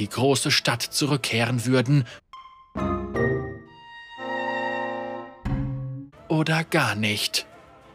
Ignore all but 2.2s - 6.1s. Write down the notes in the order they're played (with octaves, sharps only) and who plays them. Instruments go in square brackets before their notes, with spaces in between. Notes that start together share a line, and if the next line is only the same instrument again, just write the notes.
[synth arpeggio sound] C6
C2 F#2 G#3 F4 G#4 D#6
D#2 A2 C3 D#3 G4 A#6
[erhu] A#5
[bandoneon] A#2 C4
[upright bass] C3 C#4